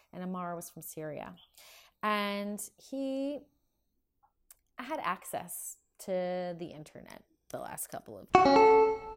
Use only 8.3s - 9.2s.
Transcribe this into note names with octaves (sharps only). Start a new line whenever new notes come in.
F#4
C#4
A4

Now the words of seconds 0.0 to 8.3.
and Amar was from Syria. And he had access to the internet the last couple of